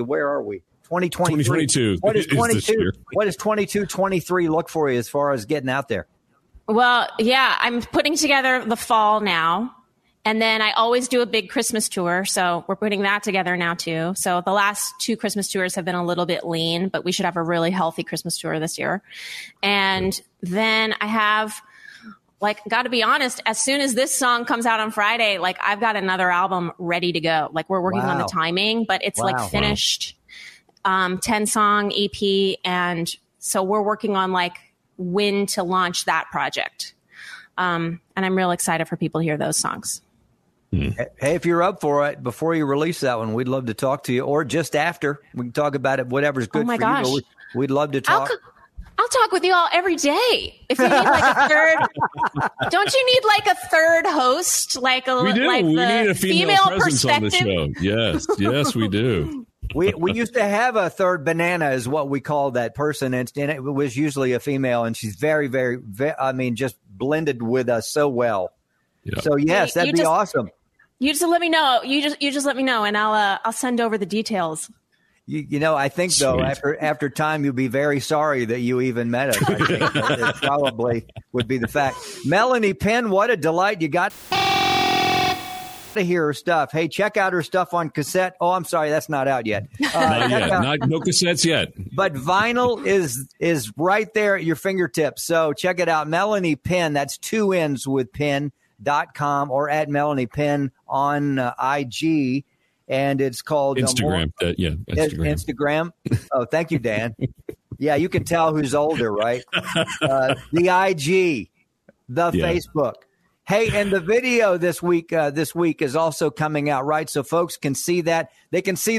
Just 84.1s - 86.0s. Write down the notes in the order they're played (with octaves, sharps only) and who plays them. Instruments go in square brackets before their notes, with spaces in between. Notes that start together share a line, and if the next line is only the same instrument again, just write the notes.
[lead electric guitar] F#4 G4